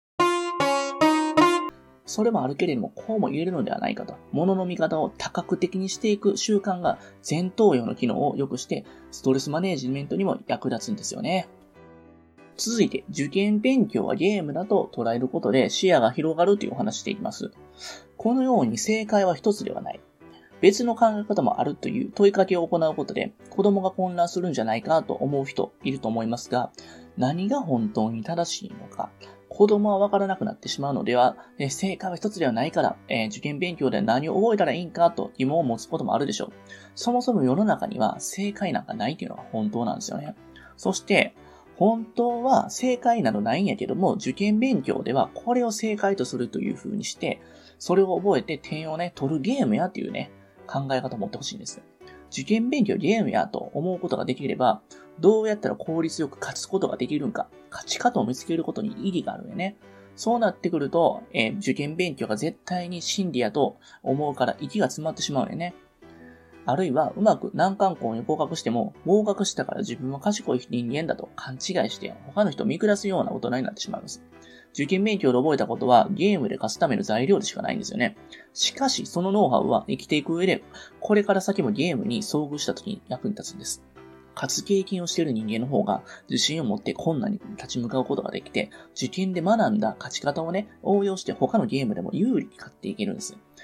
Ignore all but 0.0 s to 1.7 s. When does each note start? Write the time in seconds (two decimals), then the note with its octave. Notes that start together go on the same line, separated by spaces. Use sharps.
0.20 F4
0.60 C#4
1.01 D#4
1.37 D#4
1.41 F4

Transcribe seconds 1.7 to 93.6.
それもあるけれども、こうも言えるのではないかと。物の見方を多角的にしていく習慣が前頭葉の機能を良くして、ストレスマネージメントにも役立つんですよね。続いて、受験勉強はゲームだと捉えることで視野が広がるというお話していきます。このように正解は一つではない。別の考え方もあるという問いかけを行うことで子供が混乱するんじゃないかと思う人いると思いますが、何が本当に正しいのか、子供はわからなくなってしまうのでは、正解は一つではないから、えー、受験勉強で何を覚えたらいいんかと疑問を持つこともあるでしょう。そもそも世の中には正解なんかないというのが本当なんですよね。そして、本当は正解などないんやけども、受験勉強ではこれを正解とするという風にして、それを覚えて点をね、取るゲームやっていうね、考え方を持ってほしいんです。受験勉強ゲームやと思うことができれば、どうやったら効率よく勝つことができるんか、勝ち方を見つけることに意義があるよね。そうなってくると、えー、受験勉強が絶対に真理やと思うから息が詰まってしまうよね。あるいは、うまく難関校に合格しても、合格したから自分は賢い人間だと勘違いして、他の人を見下すような大人になってしまいます。受験勉強で覚えたことはゲームで勝つための材料でしかないんですよね。しかし、そのノウハウは生きていく上で、これから先もゲームに遭遇した時に役に立つんです。勝つ経験をしている人間の方が自信を持って困難に立ち向かうことができて、受験で学んだ勝ち方をね、応用して他のゲームでも有利に勝っていけるんです。